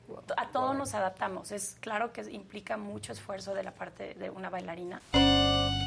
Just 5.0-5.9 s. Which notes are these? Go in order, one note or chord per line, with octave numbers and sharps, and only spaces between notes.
G1 C#4 C5 D5 F#5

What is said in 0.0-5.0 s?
a todo nos adaptamos. Es claro que implica mucho esfuerzo de la parte de una bailarina.